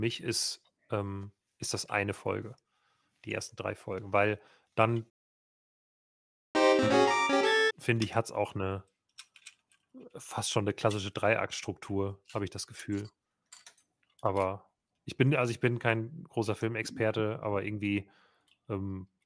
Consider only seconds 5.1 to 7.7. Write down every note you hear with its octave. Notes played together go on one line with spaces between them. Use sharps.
D#4 G4 C5
A2 C4
C#4 F#4 G#4
A#5 D6
C#4 G4
A4 G#6 A6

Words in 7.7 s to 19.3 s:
finde ich, hat es auch eine fast schon eine klassische Dreiaktstruktur, habe ich das Gefühl. Aber ich bin, also ich bin kein großer Filmexperte, aber irgendwie ähm,